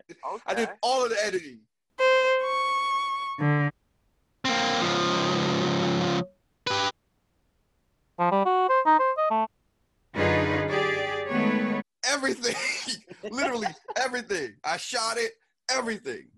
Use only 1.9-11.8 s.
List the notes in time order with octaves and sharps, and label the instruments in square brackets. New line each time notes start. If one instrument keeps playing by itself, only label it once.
[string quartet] C5
C#6
D3
[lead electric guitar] A#3 C4
C#2 F3
G4 B4
[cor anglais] F3
G3
F#4
C5
D#4
C5
D#5
A3
[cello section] F#2 D3 D#4 F4 G#4 B4
G4 G#4 D5
D#3 G#3 A3 B3 B4 C#5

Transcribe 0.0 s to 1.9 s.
Okay. I did all of the editing.